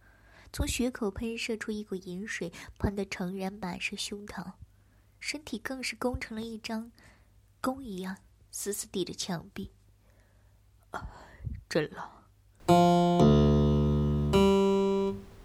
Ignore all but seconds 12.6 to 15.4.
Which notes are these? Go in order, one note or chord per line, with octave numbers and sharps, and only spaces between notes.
F3
D2
G3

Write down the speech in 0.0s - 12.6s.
从血口喷射出一股饮水，喷得诚然满是胸膛，身体更是弓成了一张弓一样，死死抵着墙壁。啊，真浪！